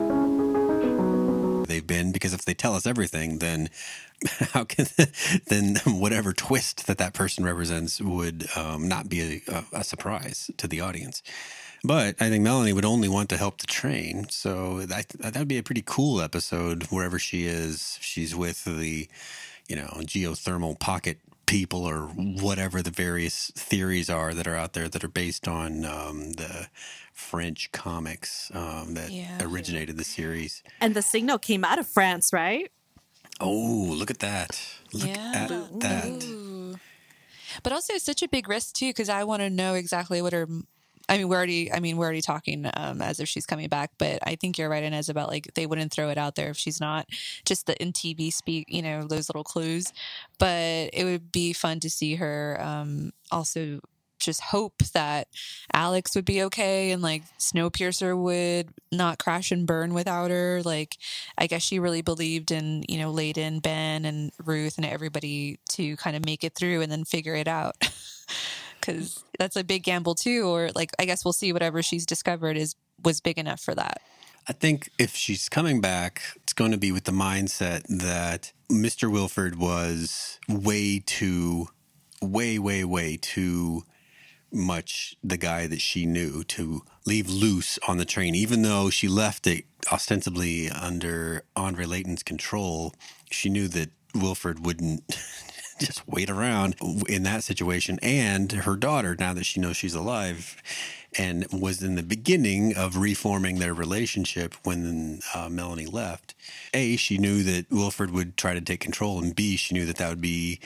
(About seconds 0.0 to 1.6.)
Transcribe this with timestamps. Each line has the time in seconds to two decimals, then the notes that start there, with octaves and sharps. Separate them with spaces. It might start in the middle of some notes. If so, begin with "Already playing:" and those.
Already playing: G#3 E4
0.10 C#4
0.24 C#4
0.39 G#4
0.54 G#4
0.69 D#4
0.83 B3
0.98 F#3
1.13 B3
1.28 B3
1.43 F#3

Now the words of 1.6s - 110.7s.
they've been. Because if they tell us everything, then how can then whatever twist that that person represents would um, not be a, a surprise to the audience. But I think Melanie would only want to help the train, so that that would be a pretty cool episode wherever she is. She's with the, you know, geothermal pocket people or whatever the various theories are that are out there that are based on um, the French comics um, that Yeah. originated the series. And the signal came out of France, right? Oh, look at that! Look Yeah. at that! Ooh. But also it's such a big risk too because I want to know exactly what her I mean, we're already. I mean, we're already talking um, as if she's coming back, but I think you're right, Inez, about like they wouldn't throw it out there if she's not. Just the in TV speak, you know, those little clues. But it would be fun to see her um, also just hope that Alex would be okay and like Snowpiercer would not crash and burn without her. Like, I guess she really believed in, you know, Layton, Ben, and Ruth and everybody to kind of make it through and then figure it out. Cause that's a big gamble too. Or like, I guess we'll see whatever she's discovered is was big enough for that. I think if she's coming back, it's going to be with the mindset that Mr. Wilford was way too, way, way, way too much the guy that she knew to leave loose on the train, even though she left it ostensibly under Andre Layton's control. She knew that Wilford wouldn't just wait around in that situation. And her daughter, now that she knows she's alive, and was in the beginning of reforming their relationship when uh, Melanie left. A, she knew that Wilford would try to take control, and B, she knew that that would be